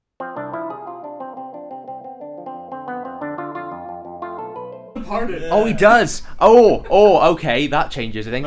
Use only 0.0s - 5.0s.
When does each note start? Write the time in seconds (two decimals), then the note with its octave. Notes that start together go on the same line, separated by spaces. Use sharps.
0.20 F3 C4
0.36 C2 D4
0.53 F3 E4
0.70 C3 G#4
0.87 C3 F4
1.04 C3 D4
1.20 F3 C4
1.37 C3 C4
1.54 F3 D4
1.71 C3 C4
1.88 C2 C4
2.04 B3 C4
2.21 D3 D4
2.38 F3
2.46 C4
2.55 F2
2.71 D3 C4
2.88 F2 B3
3.05 F2 C4
3.21 D3 D4
3.38 D3 F4
3.55 F2 F4
3.72 F2
3.89 F2
4.05 F2
4.22 A3 F4
4.39 B1 A4
4.56 B1 B4
4.72 A3 C5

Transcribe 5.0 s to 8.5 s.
Departed. Yeah. Oh, he does. Oh, oh, okay, that changes things.